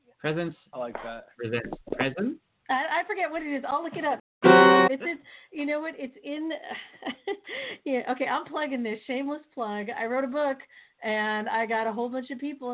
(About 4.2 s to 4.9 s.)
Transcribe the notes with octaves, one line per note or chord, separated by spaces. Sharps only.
F#3 C4 F#4 G4